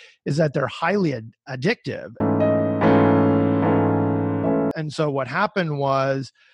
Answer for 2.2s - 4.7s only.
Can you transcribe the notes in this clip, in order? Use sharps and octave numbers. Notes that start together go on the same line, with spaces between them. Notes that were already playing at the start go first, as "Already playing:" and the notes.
Already playing: G#2 E3 A3 C#4 F4 E5
D#5
G#2 E3 A3 C#4 F4
G#2 E3 A3 C#4 F4
G#2 E3 A3 C#4 F4 E5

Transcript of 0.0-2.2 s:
is that they're highly ad- addictive.